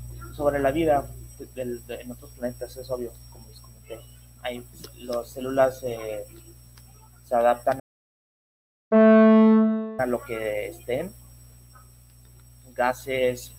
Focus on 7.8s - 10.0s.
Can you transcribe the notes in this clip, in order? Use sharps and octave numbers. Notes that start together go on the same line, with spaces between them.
A3